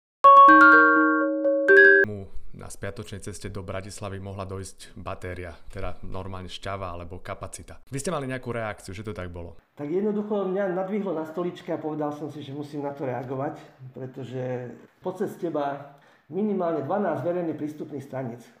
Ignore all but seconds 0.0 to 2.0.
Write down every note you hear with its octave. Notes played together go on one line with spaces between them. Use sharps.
C#5 C#6
C#6
D#4 G6
F6
A#4 G6
D#4
C#5
C#5
G4 G6
G#6
G6